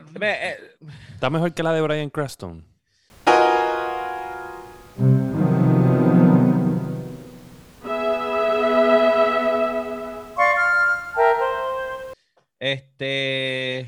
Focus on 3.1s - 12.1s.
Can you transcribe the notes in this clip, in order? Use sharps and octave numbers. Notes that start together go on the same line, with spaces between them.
F4 F#4 A#4 B4 D#5 G#5
C3 G3
C3 D#3 F3 F#3 B3
B3 G#4 E5
D5 F5 C6 C#6
F6
A#4 E5 G5 A5
C5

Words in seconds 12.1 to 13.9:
Este...